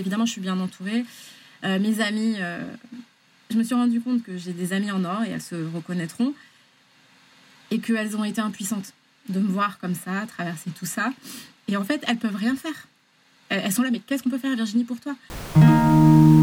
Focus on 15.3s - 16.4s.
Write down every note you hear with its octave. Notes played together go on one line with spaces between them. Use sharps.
D#3
A#3
D#4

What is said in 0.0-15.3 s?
Évidemment, je suis bien entourée. Euh, mes amis, Je me suis rendu compte que j'ai des amies en or et elles se reconnaîtront et qu'elles ont été impuissantes de me voir comme ça, traverser tout ça. Et en fait, elles peuvent rien faire. Elles, sont là, mais qu'est-ce qu'on peut faire, Virginie, pour toi?